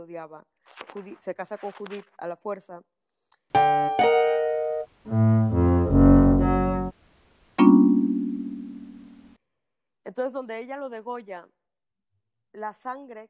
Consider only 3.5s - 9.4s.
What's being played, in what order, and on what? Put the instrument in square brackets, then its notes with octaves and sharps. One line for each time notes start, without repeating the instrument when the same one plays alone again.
[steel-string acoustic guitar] D3 [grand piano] G5
[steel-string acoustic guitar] A#4 D#5 F#5
[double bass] A2
F2
F#1
F#3
[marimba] G3 A#3 B3 C#4 D4 F4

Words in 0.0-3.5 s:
odiaba. se casa con Judith a la fuerza.